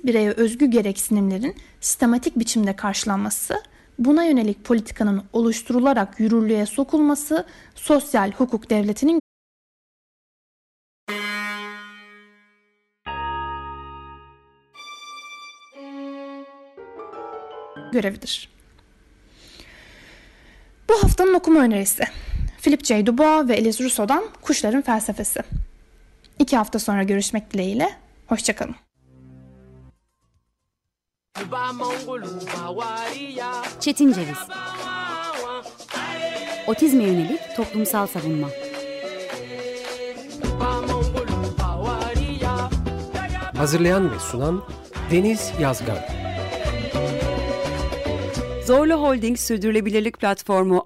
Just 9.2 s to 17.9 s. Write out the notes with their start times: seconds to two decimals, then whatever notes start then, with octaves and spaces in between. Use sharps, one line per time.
11.08 G#3
13.06 C#2 G#4 A#5
14.76 D6
15.74 C#4
16.77 G4 A#4
16.96 E4 G#4 A4 D6
17.13 A#4 C#5 D5 G5 G#5 E6
17.32 A4 F#5
17.51 B4 D5 G#5 C6 F#7
17.76 D3 G#3 G6